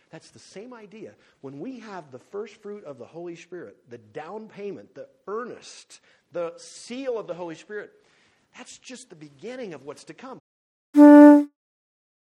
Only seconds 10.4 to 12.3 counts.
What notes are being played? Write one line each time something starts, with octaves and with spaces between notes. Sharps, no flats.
D4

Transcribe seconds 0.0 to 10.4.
That's the same idea. When we have the first fruit of the Holy Spirit, the down payment, the earnest, the seal of the Holy Spirit, that's just the beginning of what's to come.